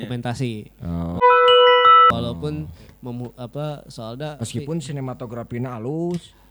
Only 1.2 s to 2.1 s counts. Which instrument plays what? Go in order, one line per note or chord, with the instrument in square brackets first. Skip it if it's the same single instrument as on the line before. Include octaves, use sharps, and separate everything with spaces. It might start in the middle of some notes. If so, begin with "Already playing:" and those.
Already playing: [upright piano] B4
[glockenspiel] E6
F#7
B6
E6